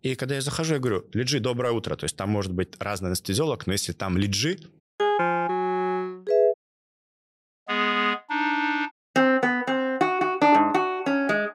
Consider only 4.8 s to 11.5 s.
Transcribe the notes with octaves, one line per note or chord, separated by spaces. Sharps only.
G#4 G#5
F3
F#3
G#4 B4 E5
G#3 B3 G#4
D4 D#4
C4
B3
C4
F#4
F#4
D4
G#2
F#4
C#4
G#3